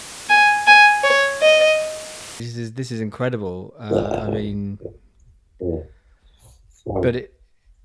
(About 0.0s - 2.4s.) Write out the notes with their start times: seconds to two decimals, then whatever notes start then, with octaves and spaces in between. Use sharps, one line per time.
0.29 G#5
0.67 G#5
1.03 C#5
1.41 D#5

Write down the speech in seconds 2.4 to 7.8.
This is this is incredible. Uh, I mean, yeah. but it